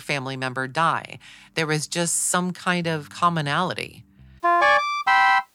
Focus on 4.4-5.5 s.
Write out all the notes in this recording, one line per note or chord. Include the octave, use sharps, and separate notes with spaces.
F4
D5 G#5 C#6 D6
D6
G5 B5 C6 E6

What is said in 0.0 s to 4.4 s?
family member die. There is just some kind of commonality.